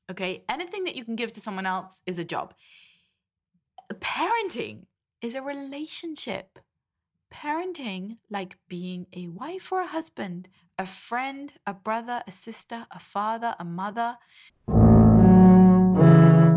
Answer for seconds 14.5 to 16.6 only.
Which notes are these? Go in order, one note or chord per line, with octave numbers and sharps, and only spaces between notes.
A1 D#2
F#3
C#3 E3